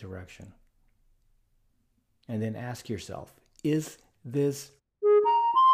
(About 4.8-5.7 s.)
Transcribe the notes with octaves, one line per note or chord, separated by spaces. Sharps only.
G#4
A#5
C6